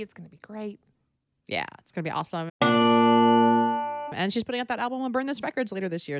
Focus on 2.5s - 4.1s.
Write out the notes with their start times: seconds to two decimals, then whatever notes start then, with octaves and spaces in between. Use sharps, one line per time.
2.62 A#2 D4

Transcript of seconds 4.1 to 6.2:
And she's putting out that album on Burn This Records later this year.